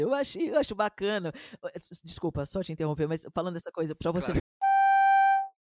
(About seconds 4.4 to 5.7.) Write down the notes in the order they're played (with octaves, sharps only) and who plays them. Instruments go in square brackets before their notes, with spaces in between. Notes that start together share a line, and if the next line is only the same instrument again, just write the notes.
[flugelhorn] G5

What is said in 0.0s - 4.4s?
Eu achei, eu acho bacana. Desculpa, só te interromper, mas falando essa coisa, pra você Claro.